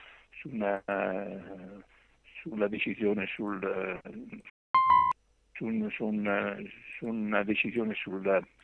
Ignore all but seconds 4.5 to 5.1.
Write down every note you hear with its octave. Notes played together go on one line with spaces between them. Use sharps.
C6
B5